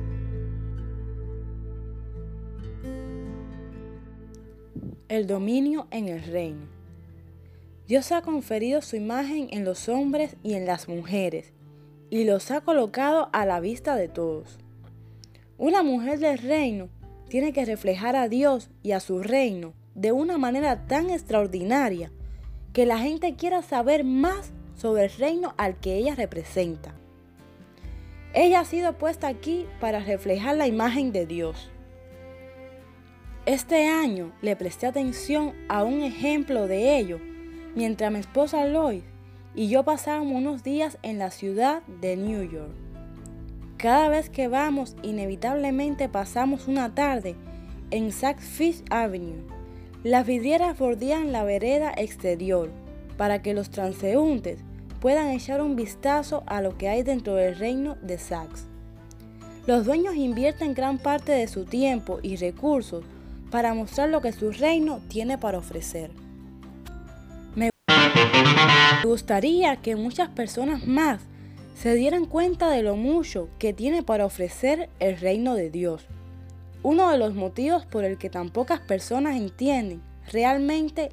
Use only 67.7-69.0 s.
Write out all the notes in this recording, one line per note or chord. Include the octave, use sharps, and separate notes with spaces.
D#3
D3
A#2
C3
D3
D#3
D3